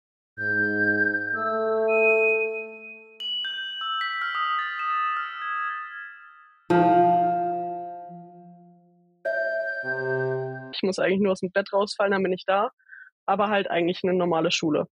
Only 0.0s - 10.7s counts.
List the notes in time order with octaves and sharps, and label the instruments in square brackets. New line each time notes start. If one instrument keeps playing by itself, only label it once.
[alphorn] G#2 [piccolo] G6
[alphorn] A3 [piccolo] E6
[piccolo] D#7
[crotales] F#7
G6
E6
B6
F6
D#6
A6
E7
F6
G#6
[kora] F3
[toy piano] C#5 E5 [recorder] G6
[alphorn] C3